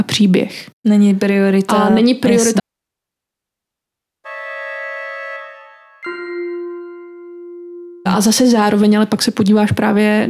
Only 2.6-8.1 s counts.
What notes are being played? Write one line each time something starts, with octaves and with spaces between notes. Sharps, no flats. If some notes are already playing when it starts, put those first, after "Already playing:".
C#5 D#5 E5 A5
F4 F6 C7